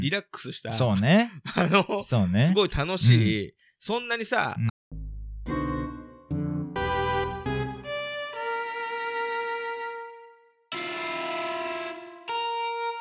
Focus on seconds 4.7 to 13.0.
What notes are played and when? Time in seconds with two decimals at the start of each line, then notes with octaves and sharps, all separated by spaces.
4.92 G#1
5.46 C2 B2 D3 D#4 F#4 C5
6.31 F2 D3
6.76 E1 B1 G4 B4
7.46 C2 C3 G#4
7.86 D5
8.36 A#4 B6
10.73 E4 F4
12.29 A#4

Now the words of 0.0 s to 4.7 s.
リラックスした、そうね。あの、そうね。すごい楽しい、そんなにさ、うん。